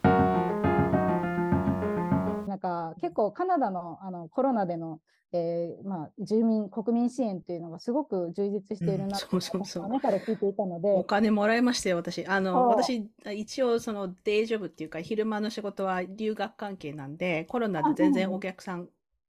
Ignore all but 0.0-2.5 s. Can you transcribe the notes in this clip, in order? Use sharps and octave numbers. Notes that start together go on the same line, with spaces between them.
F#2 F#4 A#4
F#2
F3
G#3
F#2 F4 G#4
F#2
F#2 D#4 F#4
F3
F3 F4
F3
F#2
F#2
G#3
F3
F#2
G#3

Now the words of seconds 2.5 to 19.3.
なんか結構カナダのあのコロナでのえー、まあ、住民、国民支援っていうのがすごく充実しているな、うん、そうそうそう。ね、から聞いていたので。お金もらいましたよ、私。あの、私、一応そのデイジョブっていうか、昼間の仕事は留学関係なんで、コロナで全然お客さん、